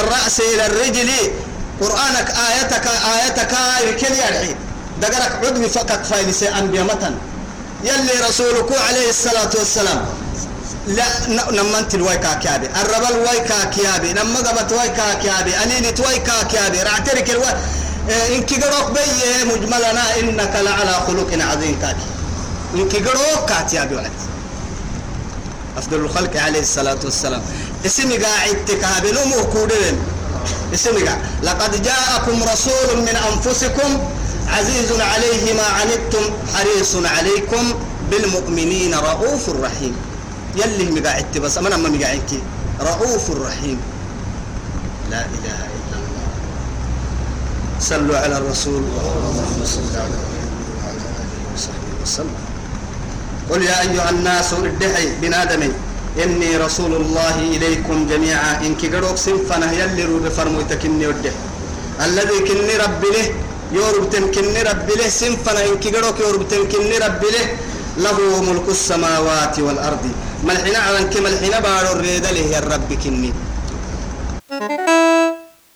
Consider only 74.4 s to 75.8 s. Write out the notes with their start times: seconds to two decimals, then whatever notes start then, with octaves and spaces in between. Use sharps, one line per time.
74.51 C#4
74.60 G#3
74.69 D4
74.78 F#4
74.87 E4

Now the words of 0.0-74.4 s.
الرأس إلى الرجل. قرآنك آياتك آياتك كل يرحي دقرك عدو فقط فايل سي أنبياء متن. يلي رسولك عليه الصلاة والسلام. لا نمنت الويكا كيابي الربل ويكا كيابي نما قبت ويكا كيابي أنينت ويكا كيابي رعترك إنك قروك بي مجملنا إنك لعلى خلق عظيم كاكي إنك قروك كاتيابي وعد أفضل الخلق عليه الصلاة والسلام اسمي قاعد تكابي نمو كودين اسمي لقد جاءكم رسول من أنفسكم عزيز عليه ما عنتم حريص عليكم بالمؤمنين رؤوف رحيم يلي مقاعدت بس أنا ما مقاعدك رؤوف رحيم لا إله إلا الله صلوا على الرسول اللهم صل على وصحبه وسلم. قل يا أيها الناس ادعي بنادمي. إني رسول الله إليكم جميعا. إنك قروك سنفنا يلي روب فرموتك إني ودعي الذي كني رب له يورب تنكني رب له سنفنا إنك قروك يورب تنكني رب له له ملك السماوات والأرض. ملحنا على كما الحين بارو الريد له يا رب كني.